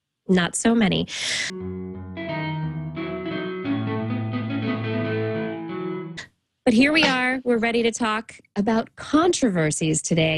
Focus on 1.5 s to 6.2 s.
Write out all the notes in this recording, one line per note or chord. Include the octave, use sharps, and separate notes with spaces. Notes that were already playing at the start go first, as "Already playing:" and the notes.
Already playing: F#3
F#2
F#2
E4
D#3 D#4
E2
F#3 E4
E4
F#3 D#4
A2 C#4
A3
A2
B3
A2 B3
C#4
A3
A2 B3
A3
B3
E3 A3
E3
F#3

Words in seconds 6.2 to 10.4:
But here we are. We're ready to talk about controversies today.